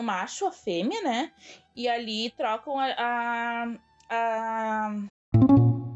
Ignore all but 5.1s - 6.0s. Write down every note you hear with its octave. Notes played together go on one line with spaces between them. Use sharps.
A2
C4
C#4
A#2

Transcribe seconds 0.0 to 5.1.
o macho, a fêmea, né? E ali trocam a, a, a-